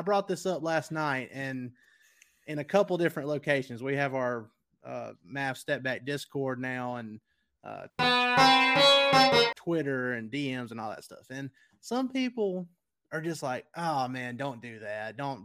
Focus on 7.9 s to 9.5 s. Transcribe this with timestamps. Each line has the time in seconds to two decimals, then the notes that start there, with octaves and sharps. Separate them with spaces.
7.99 B3
8.37 C4
8.76 C#4
9.13 C4
9.32 A#3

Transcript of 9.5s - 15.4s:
twitter and dms and all that stuff. And some people are just like oh man don't do that. Don't